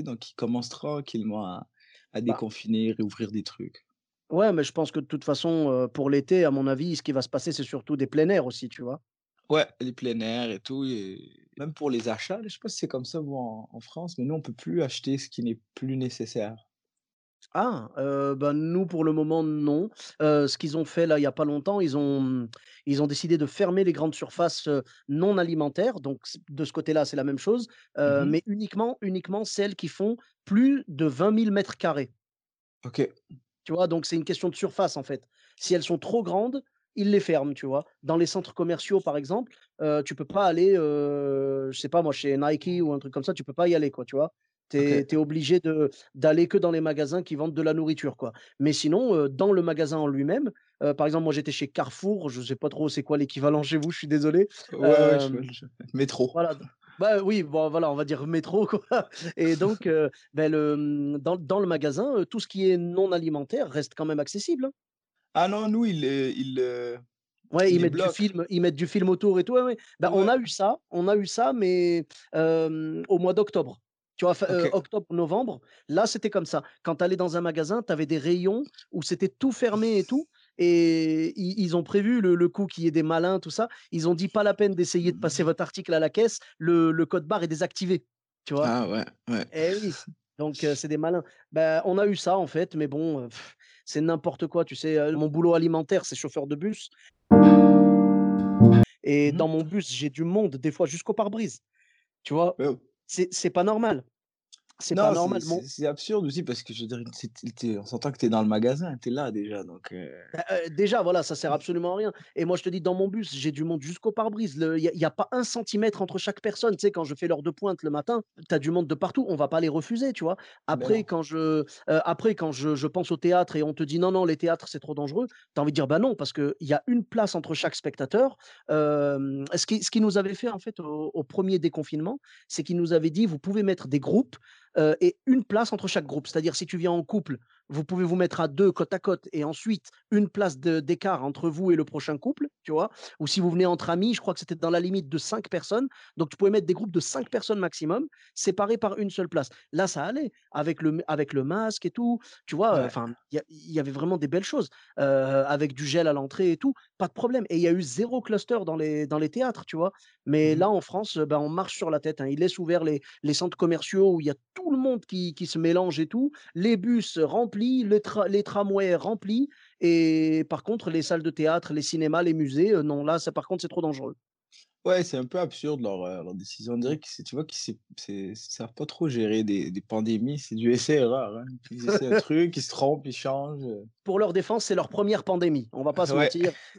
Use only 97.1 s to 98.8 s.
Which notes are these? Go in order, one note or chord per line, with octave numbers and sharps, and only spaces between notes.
D#3 G3 A#3 D4
A#2 G3 A#3 F4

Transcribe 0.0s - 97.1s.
Donc, ils commencent tranquillement à, à bah déconfiner, réouvrir des trucs. Ouais, mais je pense que de toute façon, pour l'été, à mon avis, ce qui va se passer, c'est surtout des plein air aussi, tu vois? Ouais, les plein air et tout. Et même pour les achats, je sais pas si c'est comme ça en, en France, mais nous, on peut plus acheter ce qui n'est plus nécessaire. Ah, ben nous, pour le moment, non. ce qu'ils ont fait là, il y a pas longtemps, ils ont, ils ont décidé de fermer les grandes surfaces non alimentaires. Donc, de ce côté-là, c'est la même chose, mmh mais uniquement, uniquement celles qui font plus de 20 000 mètres carrés. Ok. Tu vois, donc c'est une question de surface en fait. Si elles sont trop grandes, ils les ferment, tu vois? Dans les centres commerciaux, par exemple, euh, tu peux pas aller, euh, je sais pas moi, chez Nike ou un truc comme ça, tu peux pas y aller, quoi, tu vois? Tu es, obligé d'aller que dans les magasins qui vendent de la nourriture, quoi. Mais sinon, euh, dans le magasin en lui-même, euh, par exemple, moi j'étais chez Carrefour, je sais pas trop c'est quoi l'équivalent chez vous, je suis désolé. Ouais, métro. Voilà. Bah oui, bon voilà, on va dire métro quoi. Et donc, ben, le, dans, dans, le magasin, tout ce qui est non alimentaire reste quand même accessible. Hein. Ah non, nous, il, il, euh, ouais, ils, mettent du film, ils mettent du film autour et tout. Ouais, ben, On a eu ça, on a eu ça, mais au mois d'octobre. Tu vois, octobre, novembre, là, c'était comme ça. Quand tu allais dans un magasin, tu avais des rayons où c'était tout fermé et tout. Et ils, ont prévu le, coup qu'il y ait des malins, tout ça. Ils ont dit pas la peine d'essayer de passer votre article à la caisse. Le, le code barre est désactivé. Tu vois? Ah ouais, ouais. Eh oui. Donc, c'est des malins. Ben, on a eu ça, en fait, mais bon, c'est n'importe quoi. Tu sais, mon boulot alimentaire, c'est chauffeur de bus.